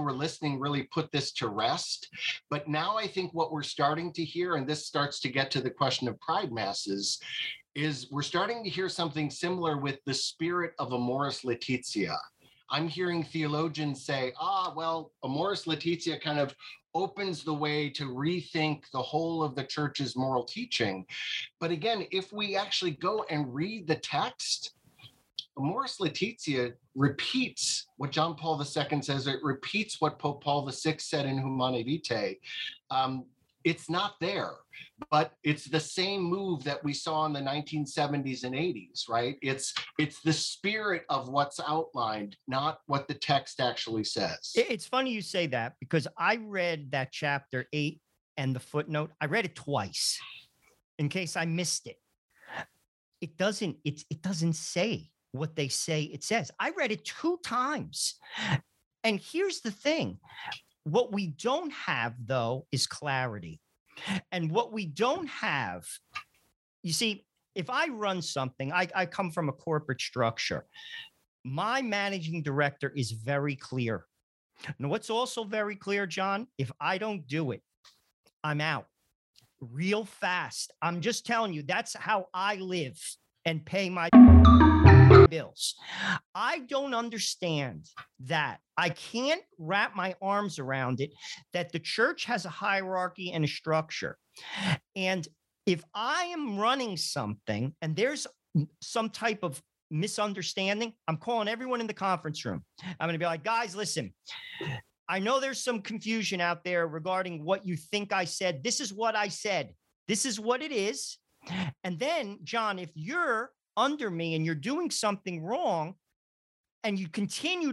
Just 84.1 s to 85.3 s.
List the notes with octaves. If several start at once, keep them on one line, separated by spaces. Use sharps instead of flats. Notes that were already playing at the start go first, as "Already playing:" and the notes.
A3 B3
E2
D6
D#4
F#2 C3 D#4 G5 E6 A6
F4 G4 G#4 F5 D#6 E6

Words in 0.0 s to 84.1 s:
were listening really put this to rest but now i think what we're starting to hear and this starts to get to the question of pride masses is we're starting to hear something similar with the spirit of amoris laetitia i'm hearing theologians say ah well amoris laetitia kind of opens the way to rethink the whole of the church's moral teaching but again if we actually go and read the text Amoris Laetitia repeats what John Paul II says. It repeats what Pope Paul VI said in Humanae Vitae. Um, it's not there, but it's the same move that we saw in the 1970s and 80s, right? It's it's the spirit of what's outlined, not what the text actually says. It's funny you say that because I read that chapter eight and the footnote. I read it twice in case I missed it. It doesn't. It it doesn't say what they say it says. I read it two times. And here's the thing what we don't have, though, is clarity. And what we don't have, you see, if I run something, I, I come from a corporate structure. My managing director is very clear. Now, what's also very clear, John? If I don't do it, I'm out real fast. I'm just telling you, that's how I live and pay my